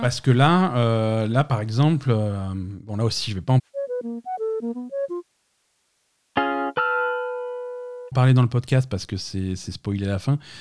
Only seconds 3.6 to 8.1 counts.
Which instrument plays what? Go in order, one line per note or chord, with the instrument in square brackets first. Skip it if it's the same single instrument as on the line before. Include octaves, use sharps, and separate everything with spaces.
[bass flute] C#5
B4
A#3
F#5
A4
A#3
B3
C#5
F4
[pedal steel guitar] C#4 F4 G#4
B4 A5 E6 F6